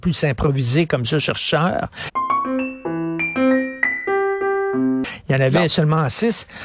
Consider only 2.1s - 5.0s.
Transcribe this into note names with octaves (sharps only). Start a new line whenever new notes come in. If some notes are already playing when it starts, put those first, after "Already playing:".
C6
C#6
C4
E7
E3
D7
C4
A#6
B6
G4
G4
C3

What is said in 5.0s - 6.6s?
Il y en avait seulement six.